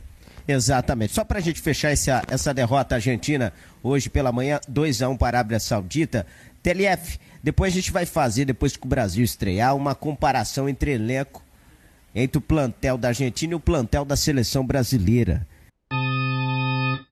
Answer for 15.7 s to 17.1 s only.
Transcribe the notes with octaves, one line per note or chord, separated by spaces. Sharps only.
C3 A5 D#6